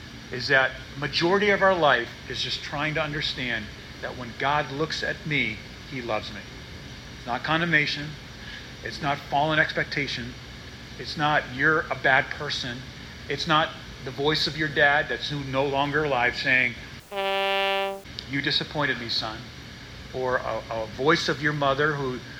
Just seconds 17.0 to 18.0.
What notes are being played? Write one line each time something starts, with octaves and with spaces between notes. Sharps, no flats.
G3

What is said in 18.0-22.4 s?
You disappointed me, son. Or a, a voice of your mother who